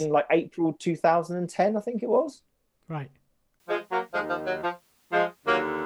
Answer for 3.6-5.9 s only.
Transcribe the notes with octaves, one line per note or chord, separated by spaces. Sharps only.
F3 G#3
F#3 A#3
D#2 D#3 F3 G#3
F3
F#3
F3
F3 G#3
D#2 D3 F#3 A#3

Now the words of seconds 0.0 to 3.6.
in like April 2010, I think it was. Right.